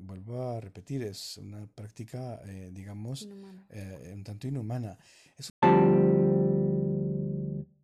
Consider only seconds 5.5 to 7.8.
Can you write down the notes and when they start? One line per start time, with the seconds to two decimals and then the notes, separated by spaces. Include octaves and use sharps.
5.63 D2 F3 G3 C4 A5